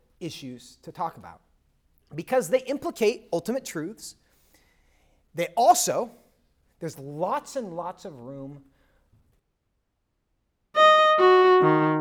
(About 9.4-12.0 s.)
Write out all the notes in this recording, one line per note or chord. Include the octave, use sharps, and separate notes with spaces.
D#5
F#4
D#3